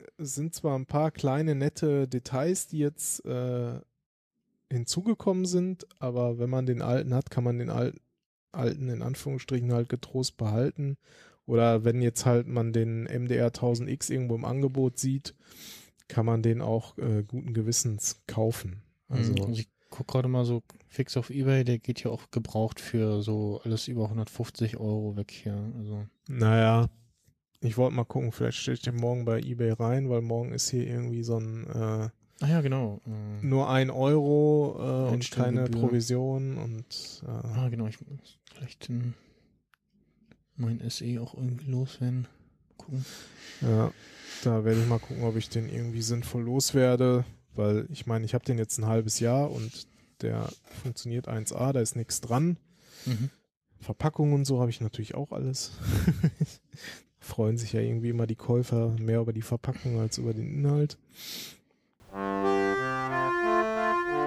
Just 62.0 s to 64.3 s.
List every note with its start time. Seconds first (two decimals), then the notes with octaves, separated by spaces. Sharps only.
62.10 G2
62.44 G4
62.77 C3
63.10 F4
63.43 A3
63.76 F4
64.08 D3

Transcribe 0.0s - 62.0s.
es sind zwar ein paar kleine nette Details, die jetzt äh, hinzugekommen sind, aber wenn man den alten hat, kann man den alten, alten in Anführungsstrichen halt getrost behalten. Oder wenn jetzt halt man den MDR 1000X irgendwo im Angebot sieht, kann man den auch äh, guten Gewissens kaufen. Also, Also, ich guck gerade mal so fix auf Ebay, der geht ja auch gebraucht für so alles über 150 Euro weg hier. Also, naja, ich wollte mal gucken, vielleicht stelle ich den morgen bei eBay rein, weil morgen ist hier irgendwie so ein äh, ah ja, genau. Äh, nur ein Euro äh, und keine Provision und äh, ah, genau, ich muss vielleicht den, mein SE auch irgendwie loswerden. Gucken. ja, da werde ich mal gucken, ob ich den irgendwie sinnvoll loswerde, weil ich meine, ich habe den jetzt ein halbes Jahr und der funktioniert 1A, da ist nichts dran. Mhm. Verpackung und so habe ich natürlich auch alles. Freuen sich ja irgendwie immer die Käufer mehr über die Verpackung als über den Inhalt.